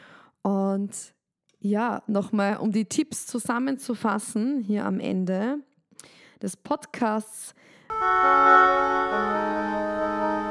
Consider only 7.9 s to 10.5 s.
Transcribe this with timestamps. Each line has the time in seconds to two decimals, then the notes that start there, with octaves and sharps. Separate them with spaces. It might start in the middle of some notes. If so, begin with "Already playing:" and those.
Already playing: A4
8.01 F#4
8.23 C#4
8.45 F#4
8.67 C#4
8.89 F#4
9.11 G#3 A4
9.33 D#4
9.56 G#3
9.77 D#4
10.00 G#3
10.21 D#4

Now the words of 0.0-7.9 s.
Und ja, nochmal, um die Tipps zusammenzufassen, hier am Ende des Podcasts,